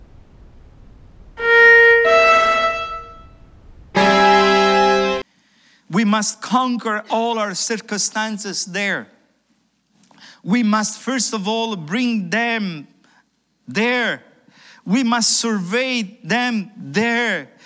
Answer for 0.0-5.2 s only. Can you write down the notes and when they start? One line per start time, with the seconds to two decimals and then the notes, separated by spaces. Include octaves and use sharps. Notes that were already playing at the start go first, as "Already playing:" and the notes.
1.41 A#4
2.07 E5
3.96 G3 C5 E5 G5 G#5